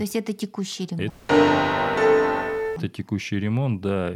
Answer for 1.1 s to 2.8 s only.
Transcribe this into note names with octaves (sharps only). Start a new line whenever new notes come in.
G1 F2 D3 A#4
A4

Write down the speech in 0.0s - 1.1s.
То есть это текущий ремонт?